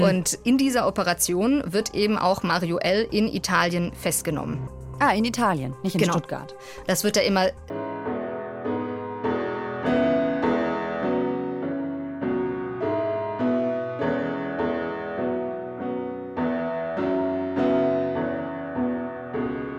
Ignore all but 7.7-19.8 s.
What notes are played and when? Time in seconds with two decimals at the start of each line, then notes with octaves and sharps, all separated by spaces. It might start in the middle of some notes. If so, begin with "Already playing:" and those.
Already playing: G#2 E3 G#3 C#4 E4
8.05 E2 B2 G#3 B3 E4
8.65 G#2 G#3 B3
9.24 E2 B2 G#3
9.83 C#2 C#3 E3 B3 E4
10.42 E2 E3 G#3
11.01 C#3 F#3 B3
11.62 F#2 E3 C#4
12.21 C#2 B2 F#3
12.80 G#2 G#3 E4
13.39 B2 B3 E4
13.99 E2 E3 G#3 C#4
14.58 E2 E3 G#3
15.18 B2 F#3 B3 E4
15.78 F#2 F#3 B3
16.37 E2 E3 B3 E4
16.97 F#2 F#3 E4
17.56 F#2 C#3 F#3 B3 E4
18.15 E2 E3 C#4
18.75 E2 B2 B3 E4
19.33 C#2 B2 G#3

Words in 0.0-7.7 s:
Und in dieser Operation wird eben auch Mario L. in Italien festgenommen. Ah, in Italien, nicht in genau. Stuttgart. Das wird da immer